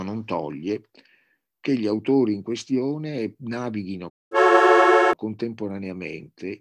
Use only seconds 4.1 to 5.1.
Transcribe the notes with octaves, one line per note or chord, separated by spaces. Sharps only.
F4 F#4 A4 C#5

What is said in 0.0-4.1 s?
non toglie che gli autori in questione navighino